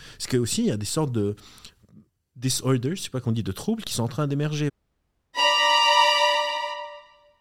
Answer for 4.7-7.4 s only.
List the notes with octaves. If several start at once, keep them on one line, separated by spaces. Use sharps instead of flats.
D5 A#5 B5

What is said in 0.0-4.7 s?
Parce que aussi, il y a des sortes de disorders, je sais pas qu'on dit, de troubles qui sont en train d'émerger.